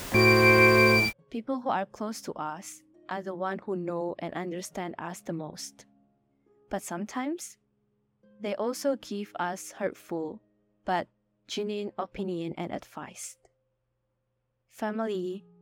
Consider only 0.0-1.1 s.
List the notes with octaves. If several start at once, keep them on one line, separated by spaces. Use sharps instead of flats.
A2 F#4 C5 D7